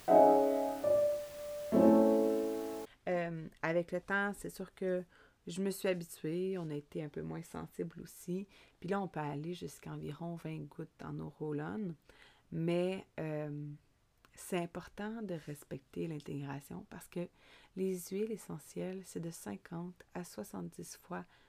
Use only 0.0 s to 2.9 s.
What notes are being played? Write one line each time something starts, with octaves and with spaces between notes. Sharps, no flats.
C#4 D#4 G#4 D#5 E5 F#5
D5
A3 C4 C#4 E4 A4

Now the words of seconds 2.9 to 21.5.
Euh, avec le temps, c'est sûr que je me suis habituée, on a été un peu moins sensible aussi. Puis là, on peut aller jusqu'à environ 20 gouttes dans nos roll Mais euh, c'est important de respecter l'intégration parce que les huiles essentielles, c'est de 50 à 70 fois